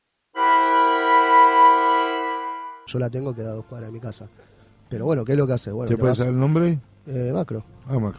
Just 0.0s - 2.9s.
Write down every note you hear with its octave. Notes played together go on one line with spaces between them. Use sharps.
E4 G4 A#4 C5 F#5 B5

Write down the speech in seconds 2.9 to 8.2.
Yo la tengo que da dos cuadras de mi casa. Pero bueno, ¿qué es lo que hace? Bueno, ¿Te te puedes vas- dar el nombre? Eh, macro. Ah, Macro.